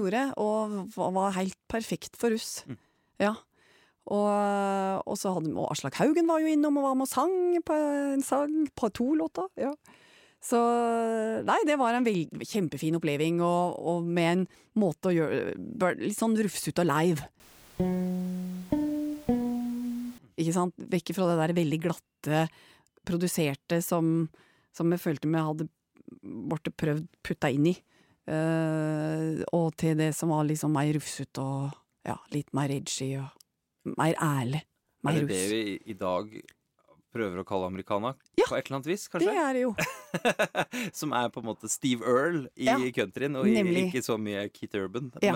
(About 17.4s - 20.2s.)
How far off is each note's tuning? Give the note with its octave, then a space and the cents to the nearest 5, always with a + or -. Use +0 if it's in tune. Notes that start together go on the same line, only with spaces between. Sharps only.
F#3 -30
D4 +25
B3 -40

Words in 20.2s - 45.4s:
ikke sant? Vekk fra det der veldig glatte, produserte som, som jeg følte vi hadde borte prøvd putta inn i. Uh, og til det som var liksom mer rufsete og ja, litt mer edgy og mer ærlig. Er det det det vi i dag prøver å kalle americana? Ja, På et eller annet vis, kanskje? Det er det jo. Som er på en måte Steve Earl i Ja, countryen, og i, ikke så mye Keith Urban. Ja.